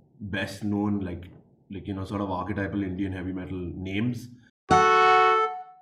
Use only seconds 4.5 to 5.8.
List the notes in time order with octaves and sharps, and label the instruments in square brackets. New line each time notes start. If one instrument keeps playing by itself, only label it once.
[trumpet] F#4 [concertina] A4 [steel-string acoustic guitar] F#5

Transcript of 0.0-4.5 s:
best known, like like you know, sort of archetypal Indian heavy metal names.